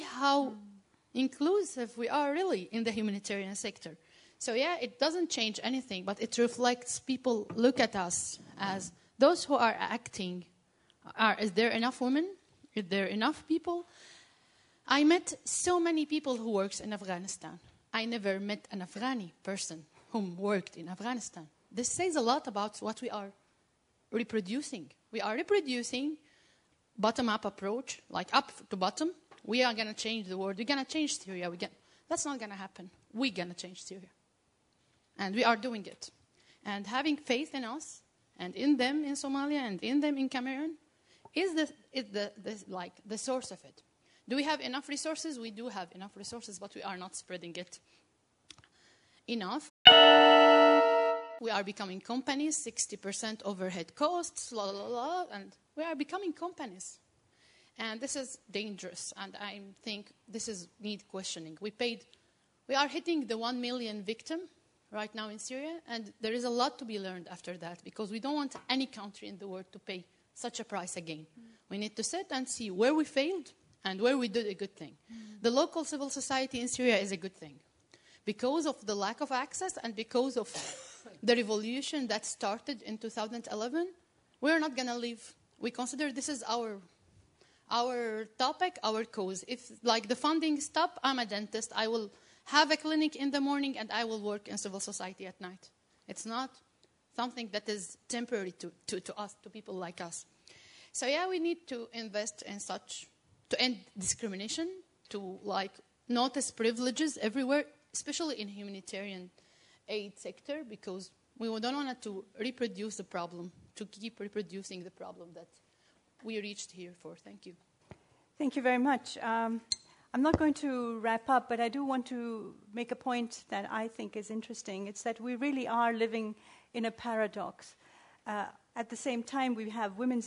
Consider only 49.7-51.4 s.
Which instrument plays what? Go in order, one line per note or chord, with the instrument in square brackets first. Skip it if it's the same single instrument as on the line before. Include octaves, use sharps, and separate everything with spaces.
[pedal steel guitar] D4 F#5 [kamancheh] A#4 E5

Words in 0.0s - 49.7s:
how inclusive we are really in the humanitarian sector. So yeah, it doesn't change anything, but it reflects people look at us as those who are acting. Are is there enough women? Is there enough people? I met so many people who works in Afghanistan. I never met an Afghani person who worked in Afghanistan. This says a lot about what we are reproducing. We are reproducing bottom-up approach, like up to bottom. We are going to change the world. We're going to change Syria. We get, that's not going to happen. We're going to change Syria. And we are doing it. And having faith in us and in them in Somalia and in them in Cameroon is the, is the, the, like the source of it. Do we have enough resources? We do have enough resources, but we are not spreading it enough.